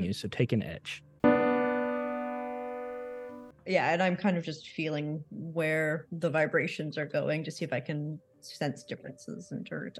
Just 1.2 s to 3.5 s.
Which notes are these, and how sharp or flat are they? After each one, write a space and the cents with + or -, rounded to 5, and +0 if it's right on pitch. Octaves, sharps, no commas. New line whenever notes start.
B3 +0 D4 +0